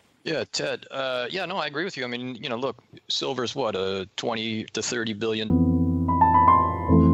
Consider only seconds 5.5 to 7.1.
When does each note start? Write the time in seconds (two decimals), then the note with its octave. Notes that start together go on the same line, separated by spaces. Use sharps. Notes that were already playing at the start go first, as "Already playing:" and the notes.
Already playing: F2 E3 B3
6.08 B5
6.21 A5
6.34 B5
6.48 C6
6.88 F2 E3 A3